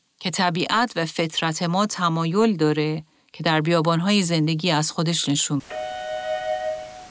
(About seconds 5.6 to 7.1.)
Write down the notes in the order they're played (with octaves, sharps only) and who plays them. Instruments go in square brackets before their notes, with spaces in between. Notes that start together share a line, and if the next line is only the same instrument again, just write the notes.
[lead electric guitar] D#5 [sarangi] F#5